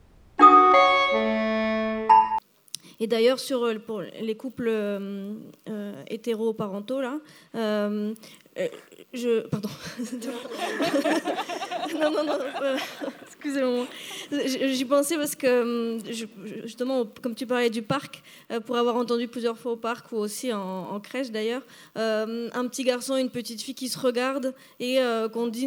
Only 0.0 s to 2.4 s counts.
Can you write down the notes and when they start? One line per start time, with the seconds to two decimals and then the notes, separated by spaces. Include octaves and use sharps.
0.39 D4 F#4 A#4 D#6
0.74 C#5 F#5
1.14 A3
2.09 A5 B5